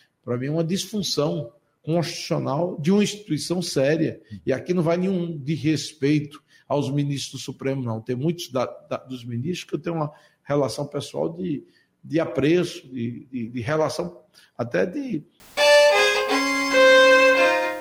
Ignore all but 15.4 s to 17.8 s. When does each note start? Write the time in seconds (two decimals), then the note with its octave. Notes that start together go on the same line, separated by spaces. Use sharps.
15.57 D5 A5
15.91 G#4 C5
16.28 C#4 C6
16.73 C5
17.36 D#4 F4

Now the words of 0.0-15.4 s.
para mim, é uma disfunção constitucional de uma instituição séria. E aqui não vai nenhum de respeito aos ministros do Supremo, não. Tem muitos da, da, dos ministros que eu tenho uma relação pessoal de, de apreço, de, de, de relação até de,